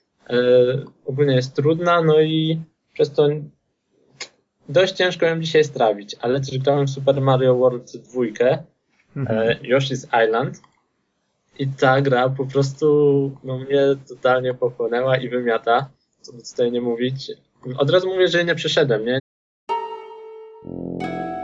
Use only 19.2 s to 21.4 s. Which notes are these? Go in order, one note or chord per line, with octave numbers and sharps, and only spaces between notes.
A4 A#5
F1
E4 F#5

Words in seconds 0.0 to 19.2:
E, ogólnie jest trudna, no i przez to dość ciężko ją dzisiaj strawić, ale też grałem w Super Mario World 2, mhm. e, Yoshi's Island i ta gra po prostu no, mnie totalnie pochłonęła i wymiata, co by tutaj nie mówić. Od razu mówię, że nie przeszedłem, nie?